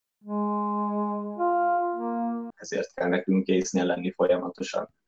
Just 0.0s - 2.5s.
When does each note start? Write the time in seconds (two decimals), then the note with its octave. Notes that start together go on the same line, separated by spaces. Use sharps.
0.24 G#3
1.38 F4
1.95 A#3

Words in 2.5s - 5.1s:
ezért kell nekünk késznél lenni folyamatosan.